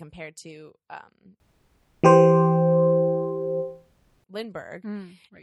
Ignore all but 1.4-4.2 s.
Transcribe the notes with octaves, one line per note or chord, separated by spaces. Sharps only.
E3 G4 C5